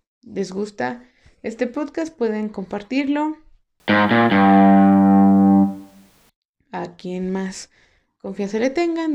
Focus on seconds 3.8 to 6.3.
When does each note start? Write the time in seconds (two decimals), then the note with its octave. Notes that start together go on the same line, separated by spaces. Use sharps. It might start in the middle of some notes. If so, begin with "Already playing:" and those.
3.89 G#2
4.11 A#2
4.31 G2